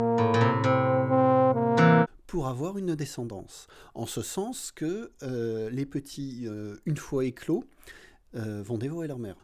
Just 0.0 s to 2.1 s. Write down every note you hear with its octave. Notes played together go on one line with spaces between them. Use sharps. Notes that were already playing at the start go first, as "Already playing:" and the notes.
Already playing: A#2 A#3
A2
A#2
C3
C3 C4
C4
A#3
C3 E3